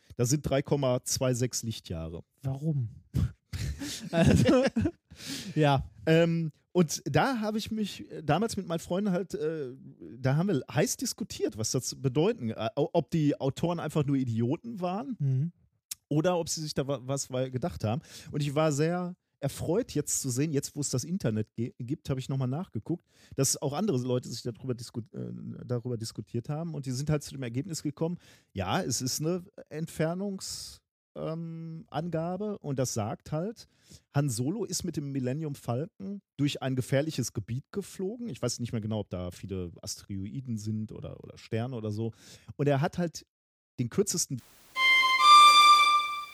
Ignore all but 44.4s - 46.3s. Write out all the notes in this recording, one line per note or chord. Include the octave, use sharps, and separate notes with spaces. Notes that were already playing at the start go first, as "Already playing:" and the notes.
C6
D6